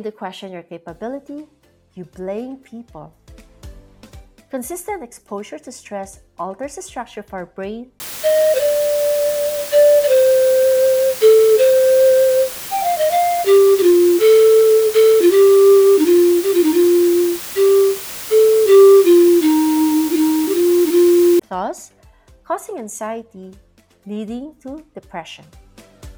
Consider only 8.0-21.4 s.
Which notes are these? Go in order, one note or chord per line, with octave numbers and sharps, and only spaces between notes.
D#5
C5
D5
D5
D5
C5
A4
C5
G5
F5
D#5
F5
G4
G4
F4
A4
A4
F4
G4
D#4
F4
G4
F4
D#4
F4
G4
A4
G4
F4
D#4
F4
D#4
G4
F4
D#4
F4